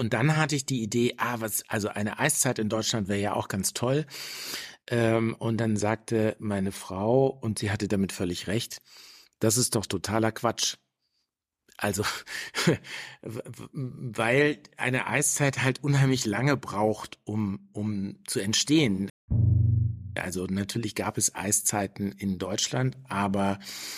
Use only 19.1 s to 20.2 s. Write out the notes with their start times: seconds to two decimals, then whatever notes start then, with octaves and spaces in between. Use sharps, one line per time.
19.31 F#2 A#2 F3 A#3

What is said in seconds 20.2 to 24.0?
Also natürlich gab es Eiszeiten in Deutschland, aber